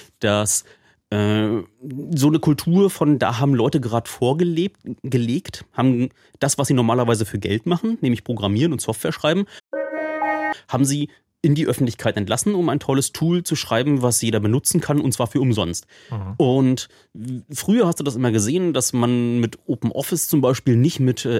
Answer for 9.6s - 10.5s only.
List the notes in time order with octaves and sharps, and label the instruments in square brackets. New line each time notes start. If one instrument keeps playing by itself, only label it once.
[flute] D#4 [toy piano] C#5
[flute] D#4
[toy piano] E5
[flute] D#4 [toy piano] G#5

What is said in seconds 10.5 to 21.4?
haben sie in die Öffentlichkeit entlassen, um ein tolles Tool zu schreiben, was jeder benutzen kann, und zwar für umsonst. Mhm. Und früher hast du das immer gesehen, dass man mit OpenOffice zum Beispiel nicht mit äh,